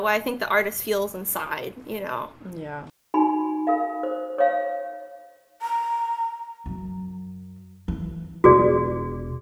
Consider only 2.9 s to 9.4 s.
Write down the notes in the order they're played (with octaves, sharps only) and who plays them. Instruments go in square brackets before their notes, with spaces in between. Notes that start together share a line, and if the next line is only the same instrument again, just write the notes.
[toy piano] D#4 F#4 G#5 B5 C6
A#4 F5
C5
C#5 F5
[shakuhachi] A#5
[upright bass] F#2
E3
[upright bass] E1 [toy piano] F#4 G#4 D5